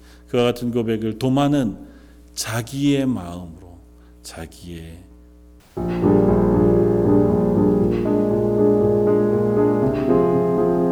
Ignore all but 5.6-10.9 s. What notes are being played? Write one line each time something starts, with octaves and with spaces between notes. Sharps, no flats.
A#1
A#2 G3 D4 G#4
A#1
A#2 G3 D4 G#4
A#1
A#2 G3 D4 G#4
A#1
A#2 G3 D4 G#4
A#2
G#3 D4 G#4
A#2
G#3 D4 G#4
A#2
G#3 D4 G#4
A#2
G#3 D4 G#4
C3
F3 C4 F4 G#4
C3
F3 C4 F4 G#4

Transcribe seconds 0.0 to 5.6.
그와 같은 고백을 도마는 자기의 마음으로, 자기의